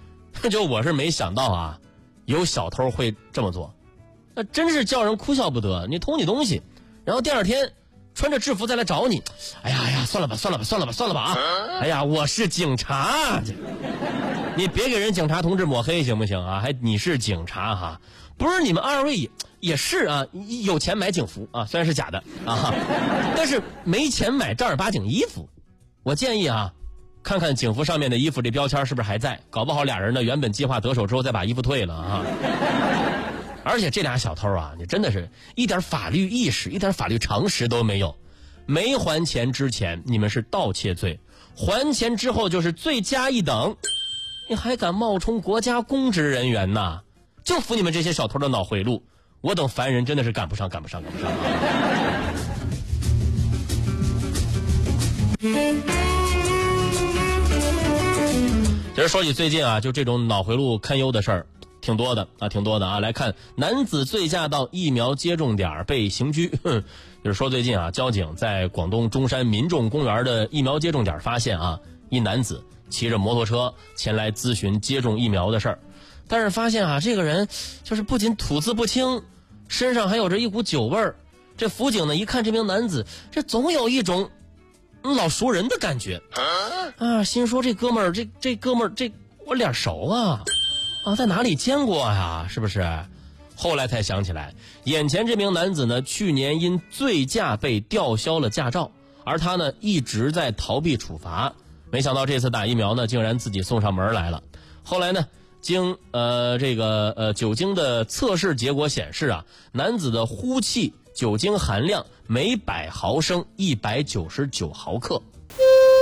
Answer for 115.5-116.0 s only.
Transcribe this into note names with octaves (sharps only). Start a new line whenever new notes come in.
C5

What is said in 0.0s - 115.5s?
就我是没想到啊，有小偷会这么做，那真是叫人哭笑不得。你偷你东西，然后第二天穿着制服再来找你，哎呀哎呀，算了吧算了吧算了吧算了吧啊！哎呀，我是警察，你别给人警察同志抹黑行不行啊？还你是警察哈？不是你们二位。也是啊，有钱买警服啊，虽然是假的啊，但是没钱买正儿八经衣服。我建议啊，看看警服上面的衣服这标签是不是还在，搞不好俩人呢原本计划得手之后再把衣服退了啊。而且这俩小偷啊，你真的是一点法律意识、一点法律常识都没有。没还钱之前你们是盗窃罪，还钱之后就是罪加一等。你还敢冒充国家公职人员呐？就服你们这些小偷的脑回路。我等凡人真的是赶不上，赶不上，赶不上。其实说起最近啊，就这种脑回路堪忧的事儿，挺多的啊，挺多的啊。来看男子醉驾到疫苗接种点被刑拘，就是说最近啊，交警在广东中山民众公园的疫苗接种点发现啊，一男子骑着摩托车前来咨询接种疫苗的事儿。但是发现啊，这个人就是不仅吐字不清，身上还有着一股酒味儿。这辅警呢一看这名男子，这总有一种老熟人的感觉啊，心说这哥们儿，这这哥们儿，这我脸熟啊啊，在哪里见过呀？是不是？后来才想起来，眼前这名男子呢，去年因醉驾被吊销了驾照，而他呢一直在逃避处罚。没想到这次打疫苗呢，竟然自己送上门来了。后来呢？经呃这个呃酒精的测试结果显示啊，男子的呼气酒精含量每百毫升一百九十九毫克，